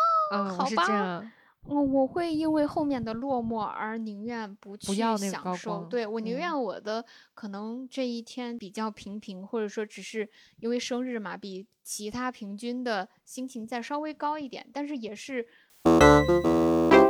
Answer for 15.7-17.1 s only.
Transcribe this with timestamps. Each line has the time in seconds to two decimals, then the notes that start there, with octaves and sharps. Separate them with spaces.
15.85 E2
16.00 D2 D3 C5 B6
16.28 F3
16.44 E2
16.91 C#2 E4 G4 C5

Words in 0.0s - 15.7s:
哦，好吧，我我会因为后面的落寞而宁愿不去享受。对我宁愿我的可能这一天比较平平，或者说只是因为生日嘛，比其他平均的心情再稍微高一点，但是也是。